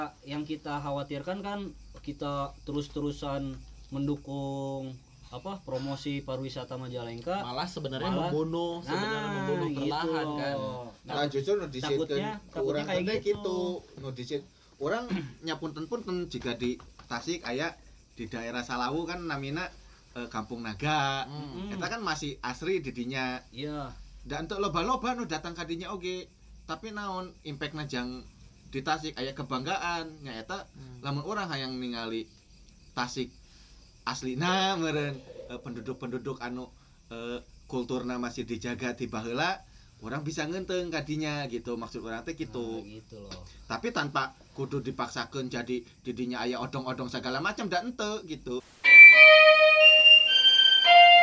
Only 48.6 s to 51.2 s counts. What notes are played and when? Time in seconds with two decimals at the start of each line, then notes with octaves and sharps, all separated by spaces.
48.84 B6 D7
49.15 D#5
49.80 F7
50.28 G6
50.84 F5